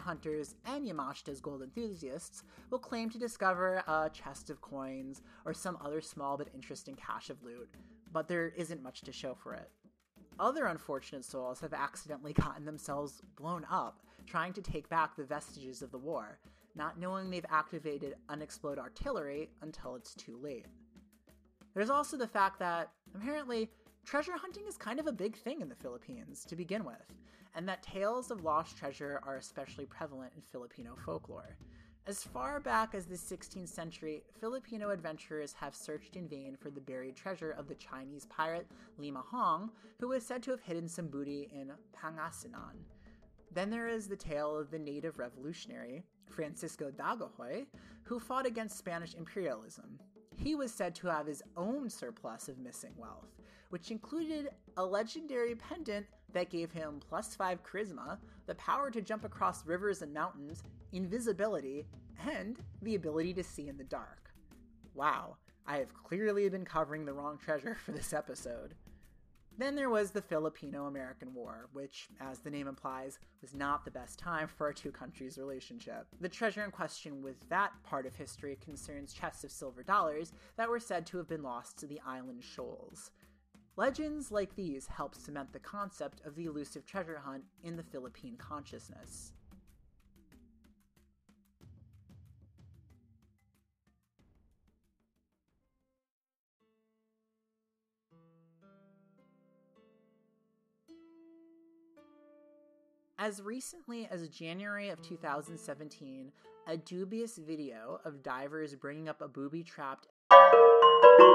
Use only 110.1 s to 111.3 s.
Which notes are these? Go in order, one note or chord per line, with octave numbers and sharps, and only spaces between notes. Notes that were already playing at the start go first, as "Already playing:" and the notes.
C#5 D#5 F5 G5 B5 D6
A#4
C6
B4 D5 B5
E4 F#4 A#5 C6 C#6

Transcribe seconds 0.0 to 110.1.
hunters and Yamashita's gold enthusiasts will claim to discover a chest of coins or some other small but interesting cache of loot, but there isn't much to show for it. Other unfortunate souls have accidentally gotten themselves blown up trying to take back the vestiges of the war, not knowing they've activated unexploded artillery until it's too late. There's also the fact that, apparently, treasure hunting is kind of a big thing in the Philippines to begin with, and that tales of lost treasure are especially prevalent in Filipino folklore. As far back as the 16th century, Filipino adventurers have searched in vain for the buried treasure of the Chinese pirate Limahong, who was said to have hidden some booty in Pangasinan. Then there is the tale of the native revolutionary, Francisco Dagohoy, who fought against Spanish imperialism he was said to have his own surplus of missing wealth, which included a legendary pendant that gave him plus 5 charisma, the power to jump across rivers and mountains, invisibility, and the ability to see in the dark. Wow, I have clearly been covering the wrong treasure for this episode. Then there was the Filipino American War, which, as the name implies, was not the best time for our two countries' relationship. The treasure in question with that part of history concerns chests of silver dollars that were said to have been lost to the island shoals. Legends like these help cement the concept of the elusive treasure hunt in the Philippine consciousness. As recently as January of 2017, a dubious video of divers bringing up a booby trapped